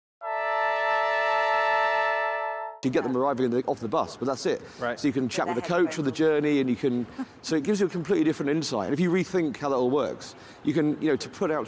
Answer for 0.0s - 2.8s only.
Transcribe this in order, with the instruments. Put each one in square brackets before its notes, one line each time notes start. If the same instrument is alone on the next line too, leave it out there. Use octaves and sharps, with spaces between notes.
[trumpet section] A4 D5 E5 A5 A#5